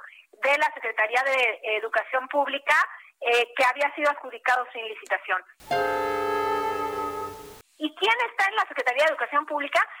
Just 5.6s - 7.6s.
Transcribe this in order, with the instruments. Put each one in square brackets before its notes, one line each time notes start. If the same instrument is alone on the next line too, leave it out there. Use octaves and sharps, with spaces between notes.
[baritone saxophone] G2 [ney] G#4 [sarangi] A4 [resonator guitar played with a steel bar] C5 F5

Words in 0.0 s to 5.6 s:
de la Secretaría de Educación Pública que había sido adjudicado sin licitación.